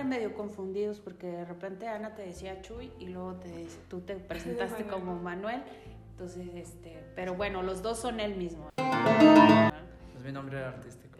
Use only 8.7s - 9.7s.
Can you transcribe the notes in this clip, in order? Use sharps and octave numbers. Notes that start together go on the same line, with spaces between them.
C4
A#2
A3
D#4
A2
A3